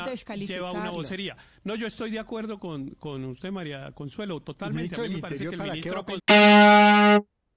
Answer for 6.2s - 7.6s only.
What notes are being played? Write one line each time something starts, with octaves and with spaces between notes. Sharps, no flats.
G#3 G#4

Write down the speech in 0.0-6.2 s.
una descalificarlo. vocería. No, yo estoy de acuerdo con, con usted, María Consuelo, totalmente. A mí me parece que el ¿para qué ministro